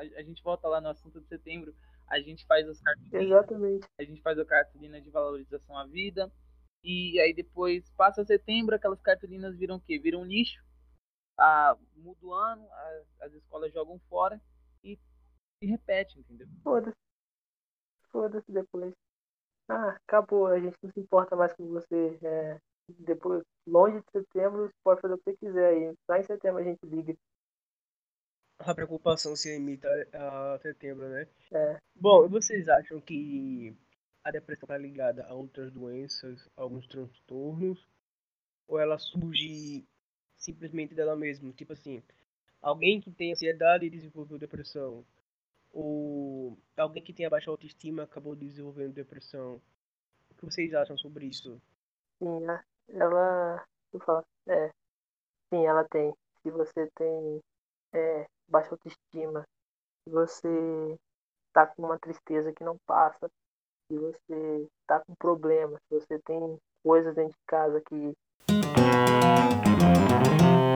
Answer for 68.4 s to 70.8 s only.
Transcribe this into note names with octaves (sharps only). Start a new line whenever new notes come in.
G#3
D3
B2 C4
G#2
G#3
F3
C4
G#2
G#2 G#3
F2
F3
F2
G2 C4
G#2 B2
C3
G#3
D#3
C3 F3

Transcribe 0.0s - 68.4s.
a gente volta lá no assunto de setembro, a gente faz as cartolinas. Exatamente. A gente faz a cartolina de valorização à vida. E aí depois passa setembro, aquelas cartolinas viram o quê? Viram lixo. Ah, muda o ano, as, as escolas jogam fora e se repete, entendeu? Foda-se. Foda-se depois. Ah, acabou, a gente não se importa mais com você. É, depois, longe de setembro, você pode fazer o que você quiser aí. Lá em setembro a gente liga. A preocupação se limita a setembro, né? É. Bom, vocês acham que a depressão está ligada a outras doenças, a alguns transtornos? Ou ela surge simplesmente dela mesma? Tipo assim, alguém que tem ansiedade e desenvolveu depressão. Ou alguém que tem baixa autoestima acabou desenvolvendo depressão. O que vocês acham sobre isso? Sim, ela. Eu falo, é. Sim, ela tem. Se você tem é, baixa autoestima, se você tá com uma tristeza que não passa, se você tá com problemas, se você tem coisas dentro de casa que